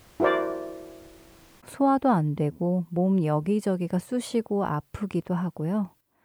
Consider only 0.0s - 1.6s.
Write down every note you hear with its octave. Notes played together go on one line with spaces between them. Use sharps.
E4 F#4 A#4 C5 D5